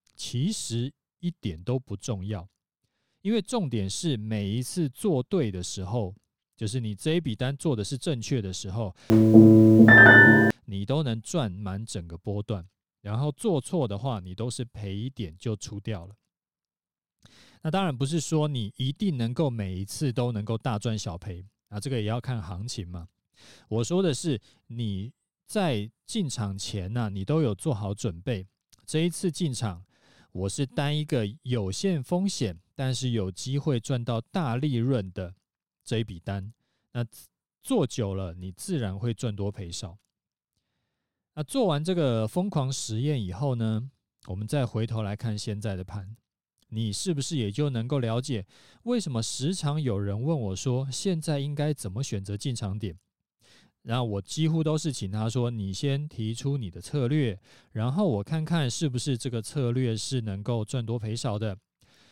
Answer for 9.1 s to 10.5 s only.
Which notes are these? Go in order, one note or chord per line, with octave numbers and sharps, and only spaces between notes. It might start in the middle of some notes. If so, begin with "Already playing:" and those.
Already playing: A2
A2
A2
A6
G6
F#6 A6
A2